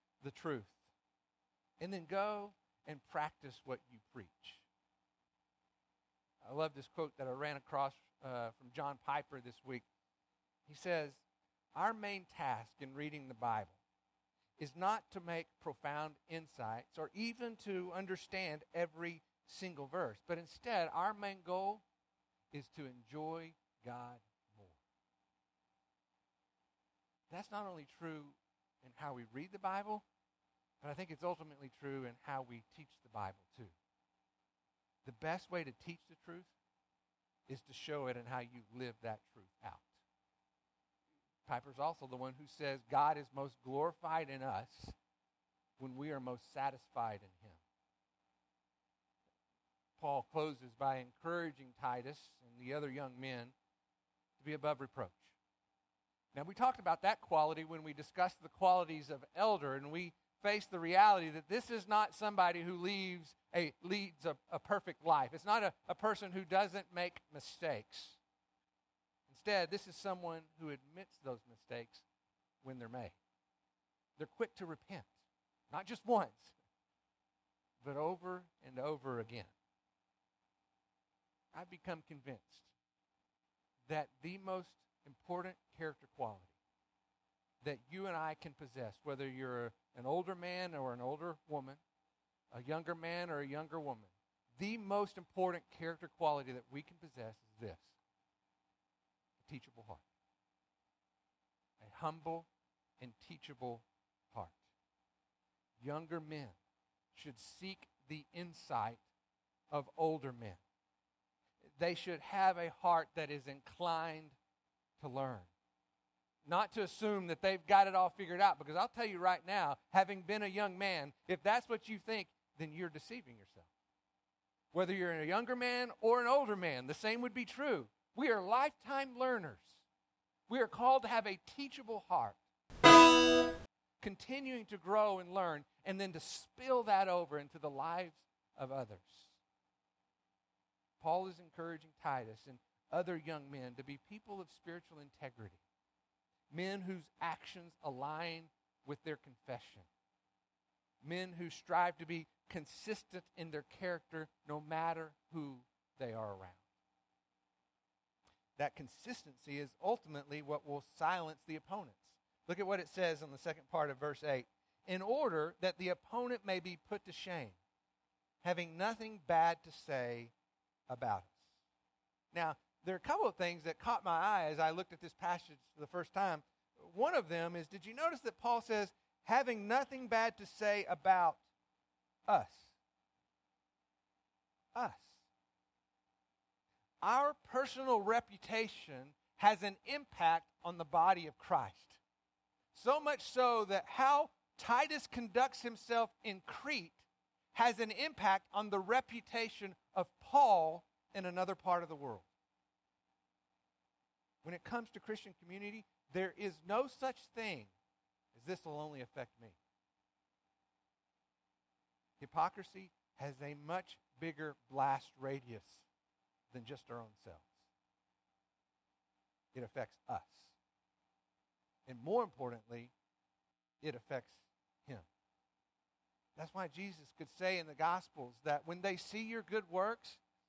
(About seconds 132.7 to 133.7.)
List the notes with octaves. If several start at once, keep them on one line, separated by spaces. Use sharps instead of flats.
B3 E4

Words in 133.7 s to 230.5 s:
continuing to grow and learn, and then to spill that over into the lives of others. Paul is encouraging Titus and other young men to be people of spiritual integrity, men whose actions align with their confession, men who strive to be consistent in their character no matter who they are around. That consistency is ultimately what will silence the opponents. Look at what it says in the second part of verse 8. In order that the opponent may be put to shame, having nothing bad to say about us. Now, there are a couple of things that caught my eye as I looked at this passage for the first time. One of them is did you notice that Paul says, having nothing bad to say about us? Us. Our personal reputation has an impact on the body of Christ. So much so that how Titus conducts himself in Crete has an impact on the reputation of Paul in another part of the world. When it comes to Christian community, there is no such thing as this will only affect me. Hypocrisy has a much bigger blast radius than just our own selves. It affects us. And more importantly, it affects him. That's why Jesus could say in the Gospels that when they see your good works,